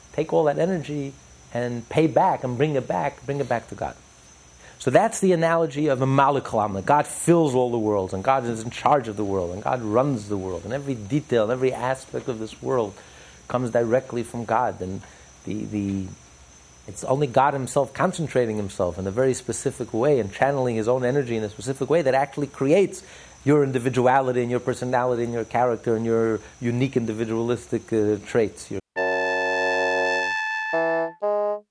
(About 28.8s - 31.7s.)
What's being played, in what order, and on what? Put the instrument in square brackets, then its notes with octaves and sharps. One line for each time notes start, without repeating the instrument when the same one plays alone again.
[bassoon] F#2 [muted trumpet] A5
[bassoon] E3
G#3